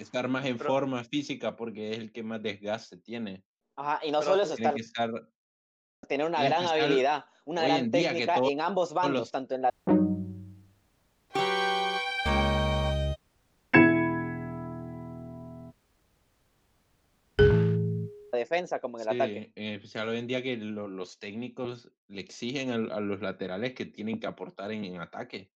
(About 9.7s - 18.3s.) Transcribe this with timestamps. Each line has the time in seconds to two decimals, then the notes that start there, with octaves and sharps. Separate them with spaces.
9.87 G2 F#3 D#4
11.35 F#3 G4 B4 G5 C#6
12.26 C#2 A#3 C#5 D#5
13.74 E1 E4 B5 G#6 C#7 E7
17.39 F#1 C2 F#2 G#4
17.52 A2 E3 A3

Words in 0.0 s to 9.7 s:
estar más en Pero- forma física porque es el que más desgaste tiene. Ajá. Y no Pero solo eso, Tiene estar, que estar tener una gran habilidad, una gran técnica todo- en ambos bandos, los- tanto en la